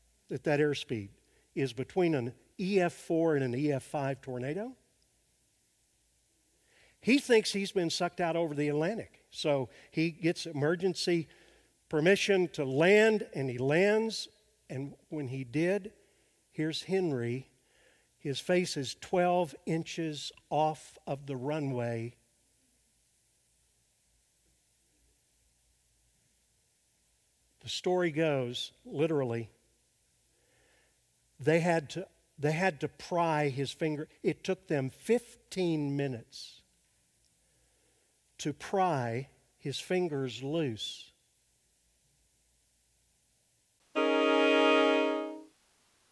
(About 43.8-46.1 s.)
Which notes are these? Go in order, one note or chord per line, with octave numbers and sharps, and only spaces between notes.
C#4 D#4 G#4 A#4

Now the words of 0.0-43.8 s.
at that airspeed is between an EF4 and an EF5 tornado? He thinks he's been sucked out over the Atlantic. So he gets emergency permission to land, and he lands. And when he did, here's Henry his face is 12 inches off of the runway. The story goes, literally, they had to, they had to pry his finger. It took them 15 minutes to pry his fingers loose.